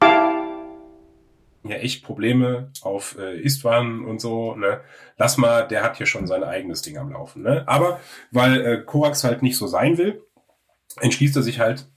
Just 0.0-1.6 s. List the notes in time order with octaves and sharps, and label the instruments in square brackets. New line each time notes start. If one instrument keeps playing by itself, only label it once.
[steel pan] E4 G4 F5 A5 D6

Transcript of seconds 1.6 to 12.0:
hier echt Probleme auf äh, Istvan und so, ne? Lass mal, der hat hier schon sein eigenes Ding am Laufen, ne? Aber weil äh, Korax halt nicht so sein will, entschließt er sich halt